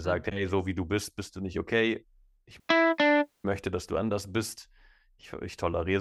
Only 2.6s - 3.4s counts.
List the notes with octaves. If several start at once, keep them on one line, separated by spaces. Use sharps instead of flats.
E4
D4